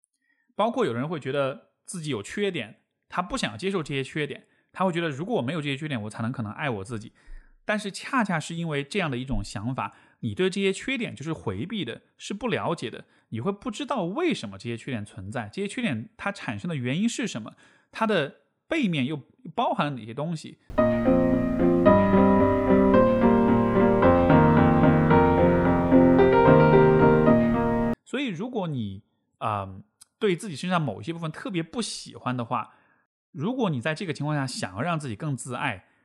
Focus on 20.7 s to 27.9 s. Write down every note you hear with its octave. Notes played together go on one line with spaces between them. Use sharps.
A#2 D#5
F3 C4
A#2
F3 C4
G2 D#5
G3 C4
G2
G3 C4
A#2 C5
G3 A#3
A#2
G3 A#3
F2 C5
D#3 A#3
F2
D#3 A#3
F2 A#4
C3 F3 C4
F2
C3 F3 C4
C3 G4
A#4
D#3 A#3 C5
A#4
C3 G4
D#3 A#3 A#4
A#2 D#5
A#3